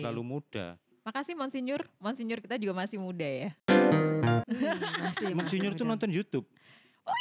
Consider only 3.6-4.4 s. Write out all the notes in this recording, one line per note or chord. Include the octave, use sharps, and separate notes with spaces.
G3 B3 C4 D4 F4
D#3
A#2 F5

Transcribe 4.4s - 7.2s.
Hmm, masih, Monsinyur tuh muda. nonton YouTube Oh